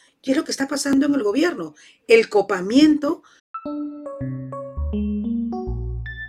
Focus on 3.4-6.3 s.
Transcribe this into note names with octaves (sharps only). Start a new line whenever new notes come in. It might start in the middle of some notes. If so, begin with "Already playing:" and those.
E6
D4
C#5
C3
C#5
D2
G#3
A#3
F#4
A#1
A6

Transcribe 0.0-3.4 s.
¿Qué es lo que está pasando en el gobierno? El copamiento